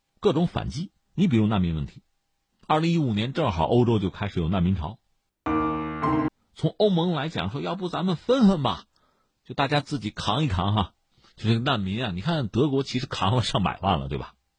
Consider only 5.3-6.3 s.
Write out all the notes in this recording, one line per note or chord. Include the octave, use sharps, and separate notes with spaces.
D#2 D#3 D6
D2 C3 D#3 C6
C6